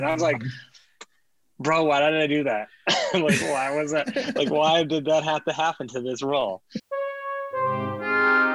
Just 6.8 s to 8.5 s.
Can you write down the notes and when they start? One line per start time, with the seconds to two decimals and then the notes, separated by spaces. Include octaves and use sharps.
6.91 C#5
7.53 G#2 C3 G4 C5
8.01 C4 D#4 F4 G4 G#4